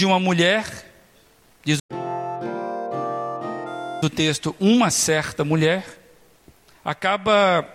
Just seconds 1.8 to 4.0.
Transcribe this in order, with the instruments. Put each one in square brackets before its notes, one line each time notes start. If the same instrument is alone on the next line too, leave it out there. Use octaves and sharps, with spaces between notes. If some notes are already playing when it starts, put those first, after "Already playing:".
[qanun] C3 F3 C4 [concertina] A4
[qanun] G3 A#3 F4 [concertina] C5
[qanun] C3 F3 C4 D#4 [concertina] D5
[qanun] A3 C4 F4 A#4 [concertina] D#5
[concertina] F5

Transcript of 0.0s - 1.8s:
uma mulher, diz